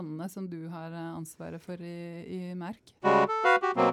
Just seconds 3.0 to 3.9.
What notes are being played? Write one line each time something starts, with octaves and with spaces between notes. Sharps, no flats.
C#3 G3 G#3 F#4
A4
F#4 B4 F5
F#4 G4
B2 F#3 A#3 C4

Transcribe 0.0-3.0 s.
som du har eh, ansvaret for i, i Merk?